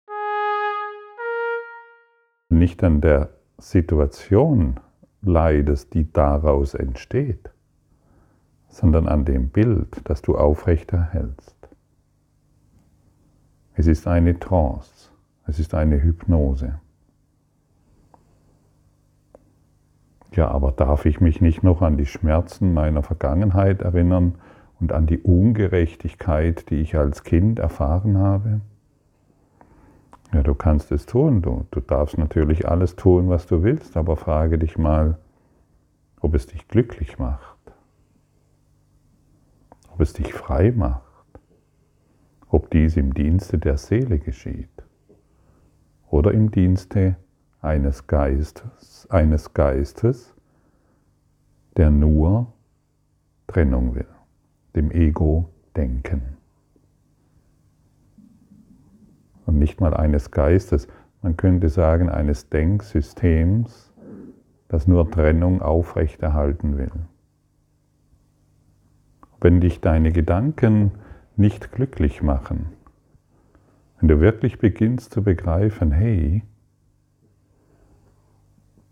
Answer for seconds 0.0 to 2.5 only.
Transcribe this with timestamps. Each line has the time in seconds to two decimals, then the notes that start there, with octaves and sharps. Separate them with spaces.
0.10 G#4
1.19 A#4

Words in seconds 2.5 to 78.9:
nicht an der Situation leidest, die daraus entsteht, sondern an dem Bild, das du aufrechterhältst. Es ist eine Trance, es ist eine Hypnose. Ja, aber darf ich mich nicht noch an die Schmerzen meiner Vergangenheit erinnern und an die Ungerechtigkeit, die ich als Kind erfahren habe? Ja, du kannst es tun. Du, du darfst natürlich alles tun, was du willst, aber frage dich mal, ob es dich glücklich macht, ob es dich frei macht, ob dies im Dienste der Seele geschieht. Oder im Dienste eines Geistes, eines Geistes, der nur Trennung will, dem Ego denken und nicht mal eines Geistes, man könnte sagen eines Denksystems, das nur Trennung aufrechterhalten will. Wenn dich deine Gedanken nicht glücklich machen, wenn du wirklich beginnst zu begreifen, hey,